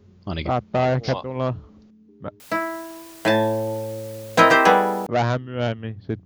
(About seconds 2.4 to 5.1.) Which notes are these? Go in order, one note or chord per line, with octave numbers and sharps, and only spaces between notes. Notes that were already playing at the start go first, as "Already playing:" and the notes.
E4
A2 G#5 A5
C4 E4 A#4 D#5 A#5
C4 G4 C5
G3 B3 G#4 A4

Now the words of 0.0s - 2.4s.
Ainakin. Saattaa ehkä Mua- tulla vä-